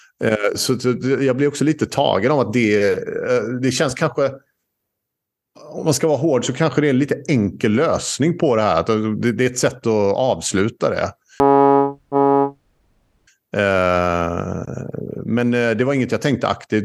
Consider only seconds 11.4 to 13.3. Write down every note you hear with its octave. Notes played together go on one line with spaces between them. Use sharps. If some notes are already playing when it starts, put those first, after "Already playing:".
Already playing: C#3
C#3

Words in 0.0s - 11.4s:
Eh, så, så jag blir också lite tagen av att det, eh, det känns kanske om man ska vara hård så kanske det är en lite enkel lösning på det här. Att eh, Det det är ett sätt att avsluta det.